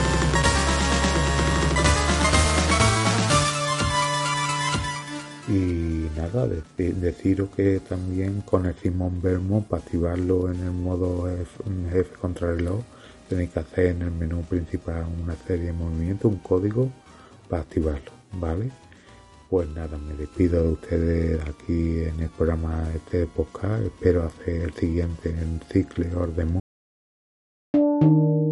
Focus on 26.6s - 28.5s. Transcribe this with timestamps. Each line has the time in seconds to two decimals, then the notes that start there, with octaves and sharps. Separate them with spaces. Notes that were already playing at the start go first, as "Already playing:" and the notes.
27.74 D4
28.01 D#3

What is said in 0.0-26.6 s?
Y nada deciros que también con el Simón Vermo para activarlo en el modo jefe contra reloj tenéis que hacer en el menú principal una serie de movimientos, un código para activarlo, ¿vale? Pues nada, me despido de ustedes aquí en el programa este podcast. Espero hacer el siguiente en Cicle of the